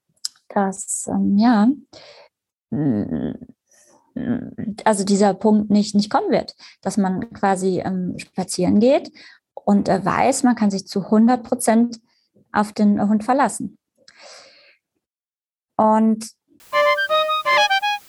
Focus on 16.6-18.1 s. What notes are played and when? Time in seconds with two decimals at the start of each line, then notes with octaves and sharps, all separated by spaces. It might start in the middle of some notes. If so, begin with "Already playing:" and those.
16.73 D5 C6
16.85 C6
16.97 G6
17.09 D#5 D#6
17.28 D#6
17.45 D5 C6
17.57 G#5
17.69 G5
17.82 G#5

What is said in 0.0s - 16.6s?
dass, ähm, ja, mm, also dieser Punkt nicht, nicht kommen wird, dass man quasi ähm, spazieren geht und äh, weiß, man kann sich zu 100 Prozent auf den Hund verlassen. Und